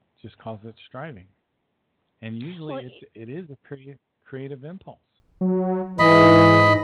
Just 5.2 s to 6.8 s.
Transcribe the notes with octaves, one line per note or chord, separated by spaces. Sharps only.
F#3
G#2 E3 D#5 B5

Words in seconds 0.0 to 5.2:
just calls it striving, and usually well, it's it is a creative creative impulse.